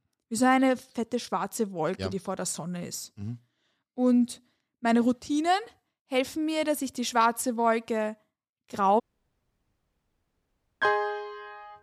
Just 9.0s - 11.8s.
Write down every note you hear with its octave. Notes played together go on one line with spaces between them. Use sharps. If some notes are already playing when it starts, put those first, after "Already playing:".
G#4 D#5 C6 G6 G#6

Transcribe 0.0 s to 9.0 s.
Wie so eine fette schwarze Wolke, Ja. die vor der Sonne ist. Mhm. Und meine Routinen helfen mir, dass ich die schwarze Wolke grau